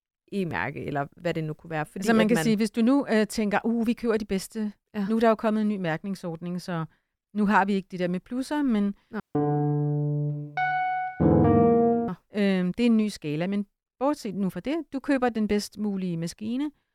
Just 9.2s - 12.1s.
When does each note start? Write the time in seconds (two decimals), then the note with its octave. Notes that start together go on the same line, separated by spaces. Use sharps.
9.35 D3
10.57 F#5
11.20 E2 G#2 D3 E3
11.44 A#3